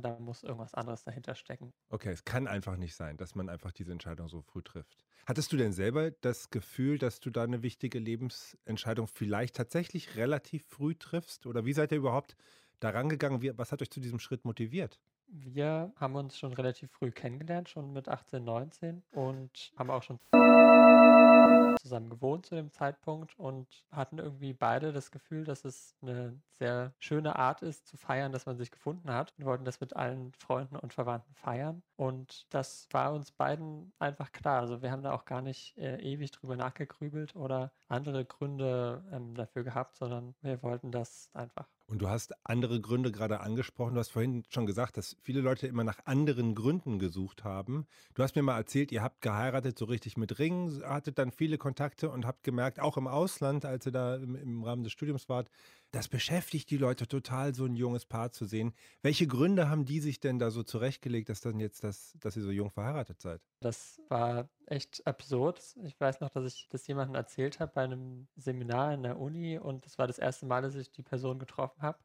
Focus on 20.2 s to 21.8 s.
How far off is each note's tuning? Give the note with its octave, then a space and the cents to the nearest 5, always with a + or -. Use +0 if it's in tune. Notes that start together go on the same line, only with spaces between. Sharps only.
B3 -35 D4 +0 E5 +0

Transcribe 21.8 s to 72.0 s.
zusammen gewohnt zu dem Zeitpunkt und hatten irgendwie beide das Gefühl, dass es eine sehr schöne Art ist zu feiern, dass man sich gefunden hat. Wir wollten das mit allen Freunden und Verwandten feiern und das war uns beiden einfach klar. Also wir haben da auch gar nicht äh, ewig drüber nachgegrübelt oder andere Gründe ähm, dafür gehabt, sondern wir wollten das einfach. Und du hast andere Gründe gerade angesprochen. Du hast vorhin schon gesagt, dass viele Leute immer nach anderen Gründen gesucht haben. Du hast mir mal erzählt, ihr habt geheiratet so richtig mit Ringen, hattet dann viele Kontakte und habt gemerkt, auch im Ausland, als ihr da im, im Rahmen des Studiums wart, das beschäftigt die Leute total, so ein junges Paar zu sehen. Welche Gründe haben die sich denn da so zurechtgelegt, dass dann jetzt das, dass ihr so jung verheiratet seid? Das war echt absurd. Ich weiß noch, dass ich das jemandem erzählt habe bei einem Seminar in der Uni und das war das erste Mal, dass ich die Person getroffen habe.